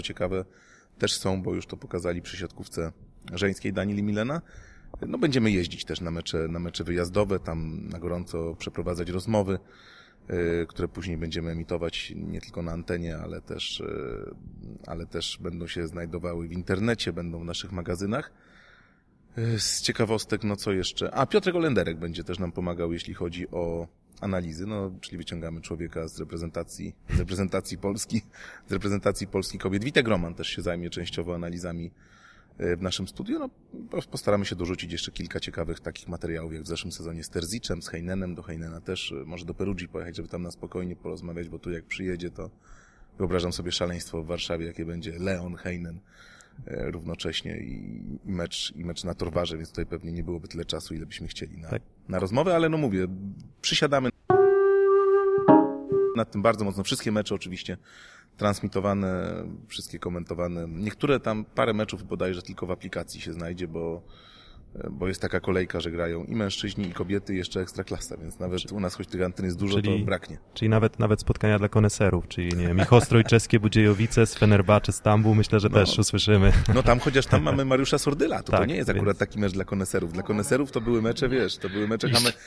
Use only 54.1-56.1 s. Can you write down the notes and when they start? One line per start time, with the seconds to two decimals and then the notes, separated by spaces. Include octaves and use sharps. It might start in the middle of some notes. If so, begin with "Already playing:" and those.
54.30 F#4 G4
55.48 C#4 D#4 G#4
55.88 G4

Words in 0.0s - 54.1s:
ciekawe też są, bo już to pokazali przy siatkówce żeńskiej Daniel i Milena. No będziemy jeździć też na mecze, na mecze wyjazdowe, tam na gorąco przeprowadzać rozmowy, które później będziemy emitować nie tylko na antenie, ale też, y, ale też będą się znajdowały w internecie, będą w naszych magazynach. Y, Z ciekawostek, no co jeszcze? A, Piotrek Olenderek będzie też nam pomagał, jeśli chodzi o analizy, no, czyli wyciągamy człowieka z reprezentacji, z reprezentacji Polski, z reprezentacji Polski kobiet. Witek Roman też się zajmie częściowo analizami y, w naszym studiu. No, postaramy się dorzucić jeszcze kilka ciekawych takich materiałów, jak w zeszłym sezonie z Terziczem, z Heinenem, do Heinena też, y, może do Perugii pojechać, żeby tam na spokojnie porozmawiać, bo tu jak przyjedzie, to wyobrażam sobie szaleństwo w Warszawie, jakie będzie Leon Heinen e, równocześnie i, i mecz, i mecz na Torwarze, więc tutaj pewnie nie byłoby tyle czasu, ile byśmy chcieli na, Tak. na rozmowę, ale no mówię, przysiadamy